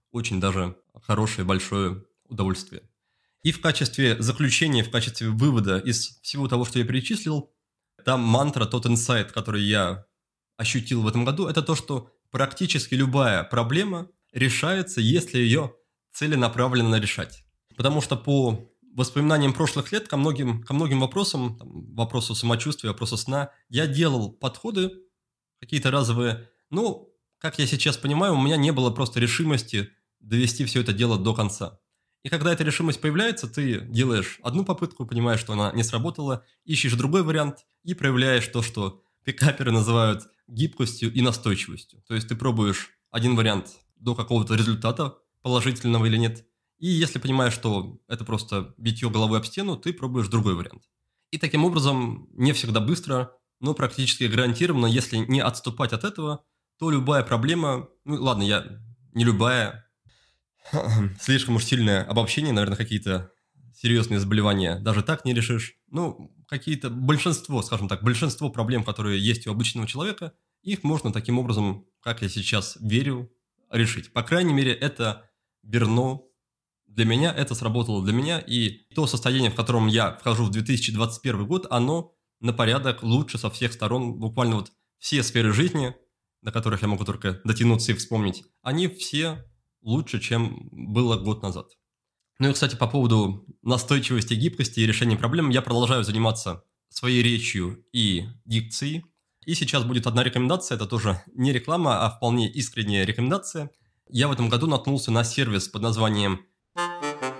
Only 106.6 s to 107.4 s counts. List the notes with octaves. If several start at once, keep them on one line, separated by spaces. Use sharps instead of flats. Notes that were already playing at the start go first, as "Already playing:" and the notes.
F3
D3
C3